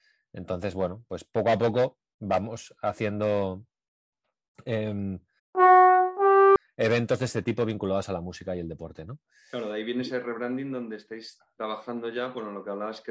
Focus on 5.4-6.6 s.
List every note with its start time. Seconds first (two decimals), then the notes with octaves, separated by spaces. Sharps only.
5.58 F#4
6.19 G4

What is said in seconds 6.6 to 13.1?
eventos de este tipo vinculados a la música y el deporte, ¿no? Claro, de ahí viene ese rebranding donde estáis trabajando ya, bueno, lo que hablabas que